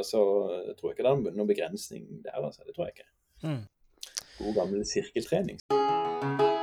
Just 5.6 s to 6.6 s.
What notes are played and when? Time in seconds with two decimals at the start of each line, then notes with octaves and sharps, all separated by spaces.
5.70 C#4 G#4
5.88 E3
6.05 B3
6.22 C#3
6.39 E4 G#4